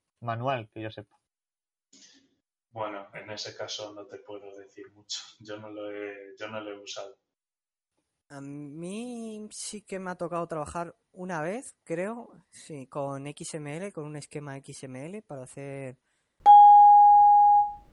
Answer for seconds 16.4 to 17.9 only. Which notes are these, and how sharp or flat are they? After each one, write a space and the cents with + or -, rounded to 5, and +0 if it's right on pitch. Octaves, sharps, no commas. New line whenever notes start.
G#5 -15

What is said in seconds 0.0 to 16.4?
manual, que yo sepa. Bueno, en ese caso no te puedo decir mucho. Yo no lo he, yo no lo he usado. A mí sí que me ha tocado trabajar una vez, creo, sí, con XML, con un esquema XML para hacer,